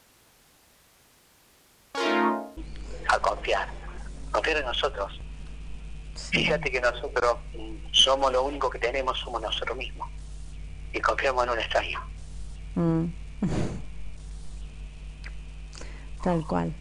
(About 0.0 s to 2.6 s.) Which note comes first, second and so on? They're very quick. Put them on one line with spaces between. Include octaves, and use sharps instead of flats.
C#4 A#4 F4 A3 D#4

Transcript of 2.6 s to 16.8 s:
A confiar, confiar en nosotros. Fíjate que nosotros somos lo único que tenemos, somos nosotros mismos. Y confiamos en un extraño. Mm. Tal cual,